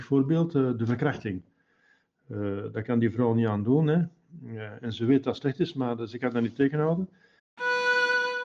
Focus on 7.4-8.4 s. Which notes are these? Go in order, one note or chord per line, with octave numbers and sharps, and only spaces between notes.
B4 F#6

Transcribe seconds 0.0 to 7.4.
voorbeeld, de verkrachting. daar kan die vrouw niet aan doen, hè. en ze weet dat het slecht is, maar ze kan dat niet tegenhouden.